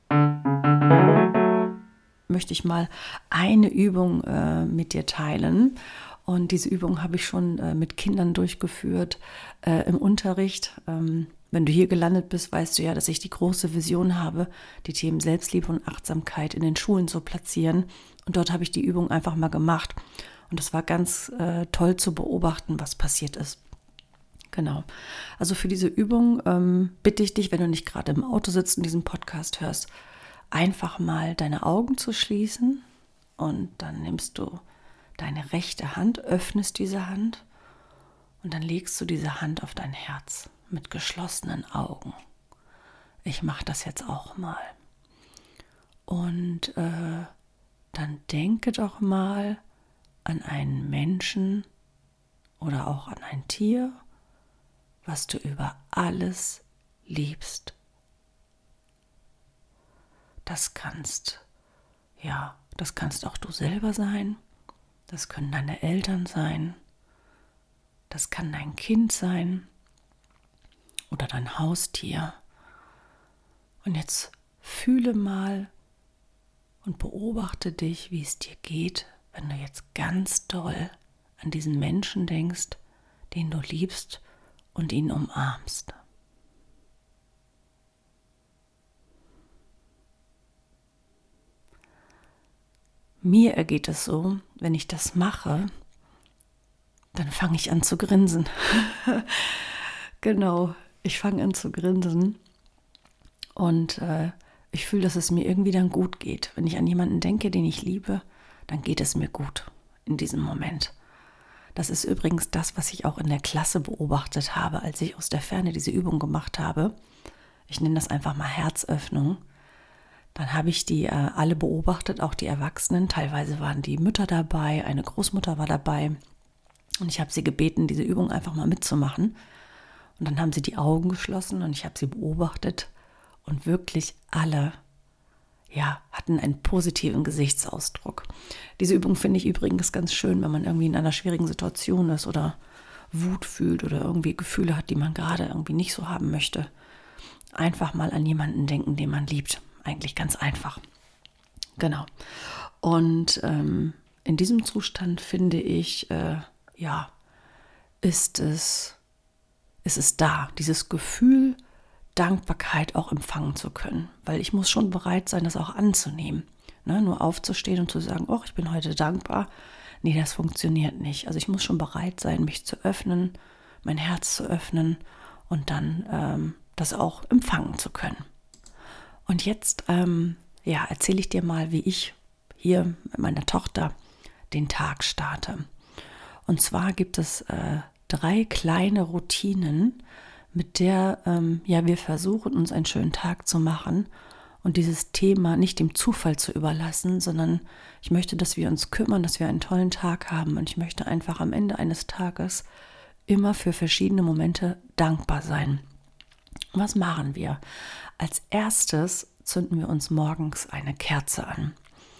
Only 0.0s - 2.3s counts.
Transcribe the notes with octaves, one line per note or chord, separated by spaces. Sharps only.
D3
C#3
D3
D3
C#3 E3
D3 F#3
E3 G#3
F#3 A3
F#3 A3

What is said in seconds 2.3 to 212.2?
möchte ich mal eine Übung äh, mit dir teilen. Und diese Übung habe ich schon äh, mit Kindern durchgeführt äh, im Unterricht. Ähm, wenn du hier gelandet bist, weißt du ja, dass ich die große Vision habe, die Themen Selbstliebe und Achtsamkeit in den Schulen zu platzieren. Und dort habe ich die Übung einfach mal gemacht. Und es war ganz äh, toll zu beobachten, was passiert ist. Genau. Also für diese Übung ähm, bitte ich dich, wenn du nicht gerade im Auto sitzt und diesen Podcast hörst, einfach mal deine Augen zu schließen. Und dann nimmst du deine rechte Hand, öffnest diese Hand und dann legst du diese Hand auf dein Herz mit geschlossenen Augen. Ich mache das jetzt auch mal. Und äh, dann denke doch mal an einen Menschen oder auch an ein Tier, was du über alles liebst. Das kannst, ja, das kannst auch du selber sein, das können deine Eltern sein, das kann dein Kind sein, oder dein Haustier. Und jetzt fühle mal und beobachte dich, wie es dir geht, wenn du jetzt ganz doll an diesen Menschen denkst, den du liebst und ihn umarmst. Mir ergeht es so, wenn ich das mache, dann fange ich an zu grinsen. genau, ich fange an zu grinsen und äh, ich fühle, dass es mir irgendwie dann gut geht. Wenn ich an jemanden denke, den ich liebe, dann geht es mir gut in diesem Moment. Das ist übrigens das, was ich auch in der Klasse beobachtet habe, als ich aus der Ferne diese Übung gemacht habe. Ich nenne das einfach mal Herzöffnung. Dann habe ich die äh, alle beobachtet, auch die Erwachsenen. Teilweise waren die Mütter dabei, eine Großmutter war dabei. Und ich habe sie gebeten, diese Übung einfach mal mitzumachen. Und dann haben sie die Augen geschlossen und ich habe sie beobachtet und wirklich alle ja, hatten einen positiven Gesichtsausdruck. Diese Übung finde ich übrigens ganz schön, wenn man irgendwie in einer schwierigen Situation ist oder Wut fühlt oder irgendwie Gefühle hat, die man gerade irgendwie nicht so haben möchte, einfach mal an jemanden denken, den man liebt. Eigentlich ganz einfach. Genau. Und ähm, in diesem Zustand finde ich, äh, ja, ist es, ist es da, dieses Gefühl, Dankbarkeit auch empfangen zu können. Weil ich muss schon bereit sein, das auch anzunehmen. Ne? Nur aufzustehen und zu sagen, oh, ich bin heute dankbar. Nee, das funktioniert nicht. Also ich muss schon bereit sein, mich zu öffnen, mein Herz zu öffnen und dann ähm, das auch empfangen zu können. Und jetzt ähm, ja, erzähle ich dir mal, wie ich hier mit meiner Tochter den Tag starte. Und zwar gibt es äh, drei kleine Routinen, mit der ähm, ja wir versuchen, uns einen schönen Tag zu machen und dieses Thema nicht dem Zufall zu überlassen, sondern ich möchte, dass wir uns kümmern, dass wir einen tollen Tag haben und ich möchte einfach am Ende eines Tages immer für verschiedene Momente dankbar sein. Was machen wir? Als erstes zünden wir uns morgens eine Kerze an.